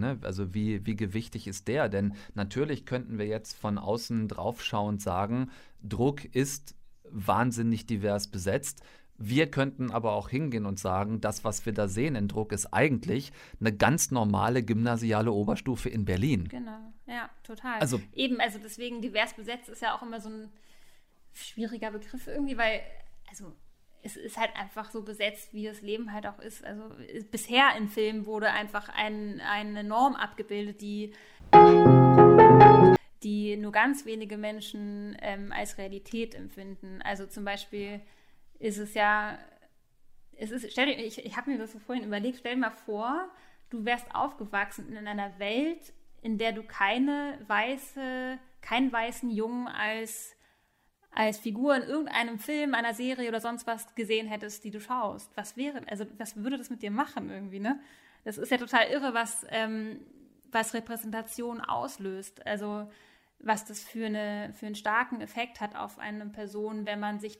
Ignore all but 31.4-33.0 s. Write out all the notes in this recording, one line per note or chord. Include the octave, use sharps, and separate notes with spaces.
F3 G#4 G#5
C3
F3 G#4 G#5
A4 A5
C3
G#4 G#5
F#3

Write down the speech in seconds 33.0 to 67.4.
die nur ganz wenige Menschen ähm, als Realität empfinden. Also zum Beispiel ist es ja es ist, stell dir, ich, ich habe mir das so vorhin überlegt, stell dir mal vor, du wärst aufgewachsen in einer Welt, in der du keine weiße, keinen weißen Jungen als, als Figur in irgendeinem Film, einer Serie oder sonst was gesehen hättest, die du schaust. Was wäre, also was würde das mit dir machen irgendwie, ne? Das ist ja total irre, was, ähm, was Repräsentation auslöst. Also was das für, eine, für einen starken Effekt hat auf eine Person, wenn man sich